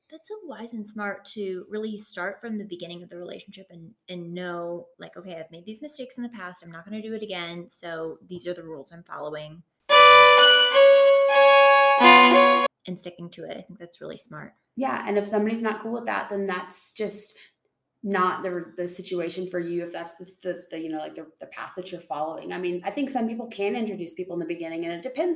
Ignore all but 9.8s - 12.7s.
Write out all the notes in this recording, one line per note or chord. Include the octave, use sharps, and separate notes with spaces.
B4 D5
F#6
C#5
C#5 G#5
B3 F4
C#5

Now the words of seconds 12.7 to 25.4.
and sticking to it I think that's really smart Yeah, and if somebody's not cool with that, then that's just not the the situation for you. If that's the, the, the you know like the, the path that you're following. I mean, I think some people can introduce people in the beginning, and it depends